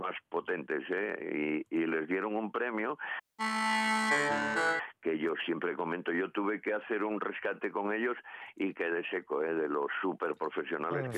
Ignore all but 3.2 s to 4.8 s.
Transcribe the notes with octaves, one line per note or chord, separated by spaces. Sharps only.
A3
D3
A2
E3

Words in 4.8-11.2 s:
que yo siempre comento. Yo tuve que hacer un rescate con ellos y quedé seco ¿eh? de los súper profesionales